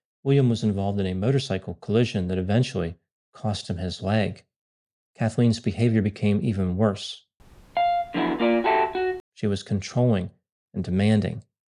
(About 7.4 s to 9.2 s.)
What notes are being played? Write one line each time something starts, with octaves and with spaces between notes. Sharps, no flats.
F5
D3 F3 F#3 B3 E4
A#3 F4 D5
F#4 G4 A4 E5
F#4